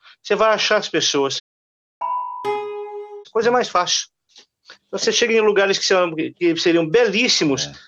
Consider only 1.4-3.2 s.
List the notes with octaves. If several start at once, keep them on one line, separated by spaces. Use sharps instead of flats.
G#5 A#5 B5
G#4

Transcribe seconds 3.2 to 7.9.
Coisa mais fácil. Você chega em lugares que, são, que seriam belíssimos, é.